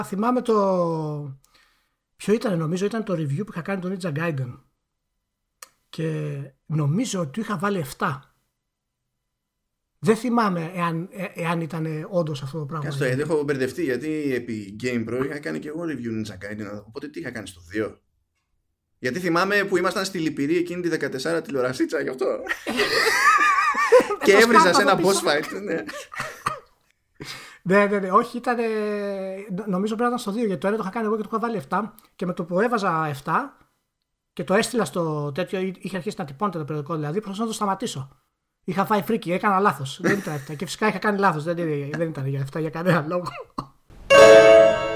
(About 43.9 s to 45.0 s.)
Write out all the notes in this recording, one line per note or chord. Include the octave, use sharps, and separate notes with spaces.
D#4 E4 A4 C#5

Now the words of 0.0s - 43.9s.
Θυμάμαι το. Ποιο ήταν, νομίζω, ήταν το review που είχα κάνει τον Ninja Gaiden. Και νομίζω ότι είχα βάλει 7. Δεν θυμάμαι εάν, ε, εάν ήταν όντως αυτό το πράγμα. Κάτσε το, έχω μπερδευτεί γιατί επί Game Pro είχα κάνει και εγώ review Ninja Gaiden. Οπότε τι είχα κάνει στο 2. Γιατί θυμάμαι που ήμασταν στη Λυπηρή εκείνη τη 14 τηλεορασίτσα γι' αυτό. και έβριζα σε ένα boss fight. Ναι. ναι, ναι, ναι, όχι, ήταν. Νομίζω πρέπει να ήταν στο 2 γιατί το ένα το είχα κάνει εγώ και το είχα βάλει 7 και με το που έβαζα 7 και το έστειλα στο τέτοιο, είχε αρχίσει να τυπώνεται το περιοδικό δηλαδή, προσπαθούσα να το σταματήσω. Είχα φάει φρίκι, έκανα λάθος. δεν ήταν αυτά. Και φυσικά είχα κάνει λάθος. Δεν, δεν ήταν για αυτά για κανένα λόγο.